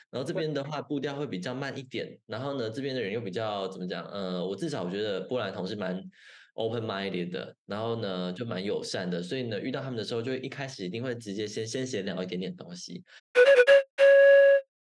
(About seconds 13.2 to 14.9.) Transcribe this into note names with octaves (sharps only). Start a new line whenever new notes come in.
B4
C#5
B4
C#5
C#5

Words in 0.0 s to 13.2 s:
然后这边的话步调会比较慢一点，然后呢这边的人又比较怎么讲？呃，我至少我觉得波兰同事蛮 open minded 的，然后呢就蛮友善的，所以呢遇到他们的时候，就一开始一定会直接先先闲聊一点点东西，